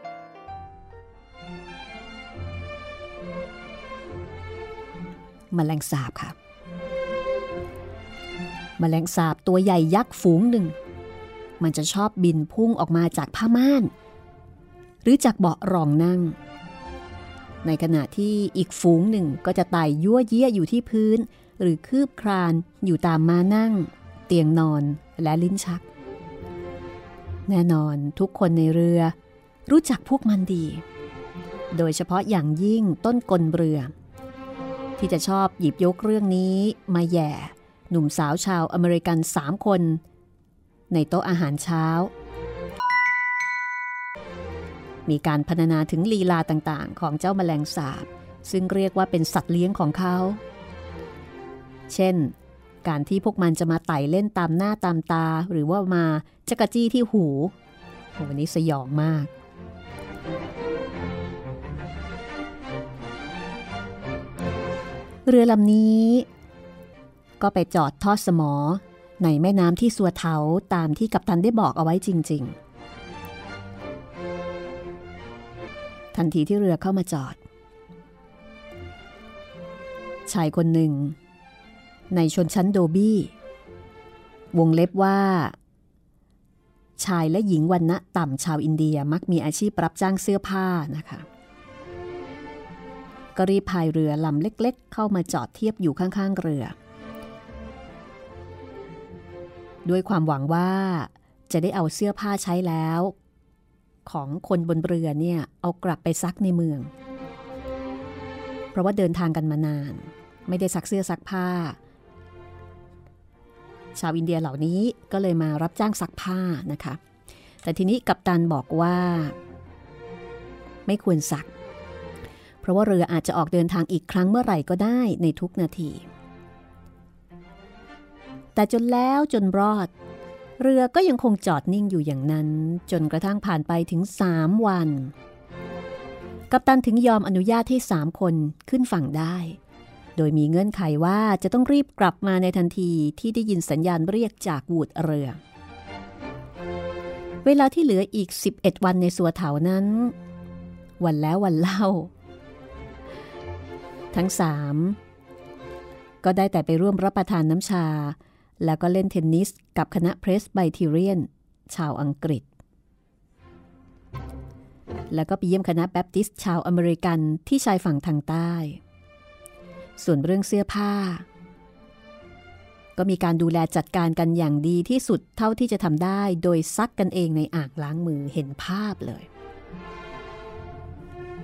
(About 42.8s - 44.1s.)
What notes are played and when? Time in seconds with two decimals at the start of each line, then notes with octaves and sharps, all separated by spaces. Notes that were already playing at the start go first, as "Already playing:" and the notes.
Already playing: B5 F#6
42.90 B6
43.06 C#7
43.40 F#6 C#7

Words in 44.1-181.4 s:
มีการพรรณนาถึงลีลาต่างๆ ของเจ้าแมลงสาบซึ่งเรียกว่าเป็นสัตว์เลี้ยงของเขาเช่นการที่พวกมันจะมาไต่เล่นตามหน้าตามตา หรือว่ามาจะกระจี้ที่หูวันนี้สยองมากเรือลำนี้ก็ไปจอดทอดสมอในแม่น้ำที่สัวเทาตามที่กัปตันได้บอกเอาไว้จริงๆ ทันทีที่เรือเข้ามาจอดชายคนหนึ่งในชนชั้นโดบี้วงเล็บว่าชายและหญิงวันณะต่ำชาวอินเดียมักมีอาชีพรับจ้างเสื้อผ้านะคะก็รีบพายเรือลำเล็กๆ เข้ามาจอดเทียบอยู่ข้างๆเรือด้วยความหวังว่าจะได้เอาเสื้อผ้าใช้แล้วของคนบนเรือเนี่ยเอากลับไปซักในเมืองเพราะว่าเดินทางกันมานานไม่ได้ซักเสื้อซักผ้าชาวอินเดียเหล่านี้ก็เลยมารับจ้างซักผ้านะคะแต่ทีนี้กัปตันบอกว่าไม่ควรซักเราะว่าเรืออาจจะออกเดินทางอีกครั้งเมื่อไหร่ก็ได้ในทุกนาทีแต่จนแล้วจนรอดเรือก็ยังคงจอดนิ่งอยู่อย่างนั้นจนกระทั่งผ่านไปถึงสามวันกัปตันถึงยอมอนุญาตให้สามคนขึ้นฝั่งได้โดยมีเงื่อนไขว่าจะต้องรีบกลับมาในทันทีที่ได้ยินสัญญาณเรียกจากวูดเรือ เวลาที่เหลืออีก 11 วันในสัวเถานั้น วันแล้ววันเล่าทั้งสามก็ได้แต่ไปร่วมรับประทานน้ำชาแล้วก็เล่นเทนนิสกับคณะเพรสไบทีเรียนชาวอังกฤษแล้วก็ไปเยี่ยมคณะแบปติสชาวอเมริกันที่ชายฝั่งทางใต้ส่วนเรื่องเสื้อผ้าก็มีการดูแลจัดการกันอย่างดีที่สุดเท่าที่จะทำได้โดยซักกันเองในอ่างล้างมือเห็นภาพเลย